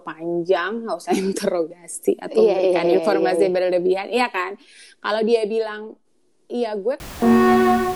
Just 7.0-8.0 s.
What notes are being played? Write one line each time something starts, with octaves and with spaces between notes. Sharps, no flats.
A#3 F#4